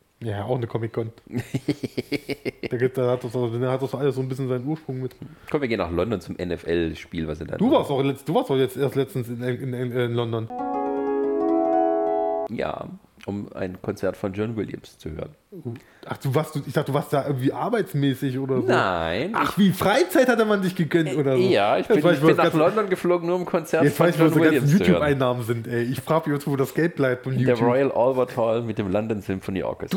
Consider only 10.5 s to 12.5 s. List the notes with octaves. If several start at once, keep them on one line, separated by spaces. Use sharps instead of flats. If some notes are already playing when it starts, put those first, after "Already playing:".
Already playing: B3
C#4
G#4
A#4
C#5
G#4
E4
F#4
E4
F#4
G#4
F#5
E5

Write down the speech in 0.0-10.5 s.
Ja, auch eine Comic-Con. da, gibt, da, hat das, da hat das alles so ein bisschen seinen Ursprung mit. Komm, wir gehen nach London zum NFL-Spiel, was sie da Du warst, auch letzt, du warst auch jetzt erst letztens in, in, in, in London.